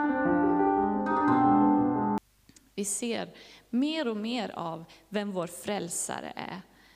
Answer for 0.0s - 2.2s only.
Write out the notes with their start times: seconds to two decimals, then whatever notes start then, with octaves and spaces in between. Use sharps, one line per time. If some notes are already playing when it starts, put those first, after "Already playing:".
Already playing: D4
0.09 C4
0.25 F3
0.43 G4
0.59 G4
0.76 G#3
0.94 C4
1.06 D#4 G4
1.16 D4
1.27 B2 C4
1.44 G#3
1.61 B3
1.78 B2
1.95 G#3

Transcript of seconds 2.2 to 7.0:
Vi ser mer och mer av vem vår frälsare är.